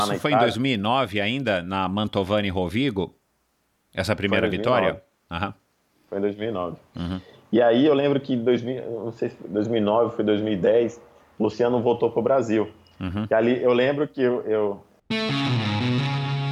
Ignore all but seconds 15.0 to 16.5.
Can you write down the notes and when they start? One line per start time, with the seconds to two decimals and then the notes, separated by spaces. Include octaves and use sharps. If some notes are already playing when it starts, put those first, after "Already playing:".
15.11 A3
15.29 C#3
15.46 B2
15.56 A2
15.63 G#2
15.80 B2
15.98 C#3